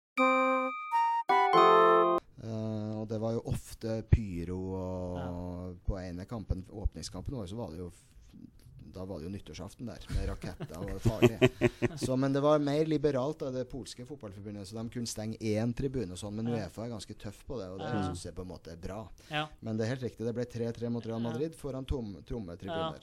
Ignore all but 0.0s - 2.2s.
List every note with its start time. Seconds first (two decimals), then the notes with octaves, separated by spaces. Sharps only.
0.18 C4 D#6 D7
0.92 A#5
1.29 G4 F#5 A5 B5
1.53 F3 A3 G4 A4 C6 D#6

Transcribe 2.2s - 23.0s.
Uh, og det var jo ofte pyro og på ene kampen, åpningskampen og så var det jo da var det jo nyttårsaften der, med raketter og farlig. Så, men det var mer liberalt av det polske fotballforbundet, så de kunne stenge én tribune og sånn. Men Uefa er ganske tøff på det, og det syns jeg på en måte er bra. Ja. Men det er helt riktig, det ble 3-3 mot Real Madrid foran tom, tomme tribuner.